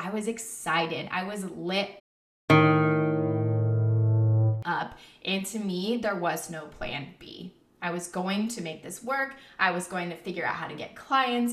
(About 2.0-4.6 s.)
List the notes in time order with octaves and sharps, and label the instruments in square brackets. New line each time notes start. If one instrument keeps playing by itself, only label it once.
[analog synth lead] A2 [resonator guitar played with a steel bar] D#3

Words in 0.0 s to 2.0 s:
I was excited. I was lit